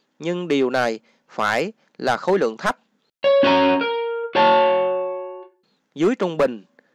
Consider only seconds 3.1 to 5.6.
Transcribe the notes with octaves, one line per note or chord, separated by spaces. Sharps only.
C#5
C#4 F#4 C#5 E5 G#5 A#5
A#4
F#4 C#5 A5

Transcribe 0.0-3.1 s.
Nhưng điều này phải là khối lượng thấp,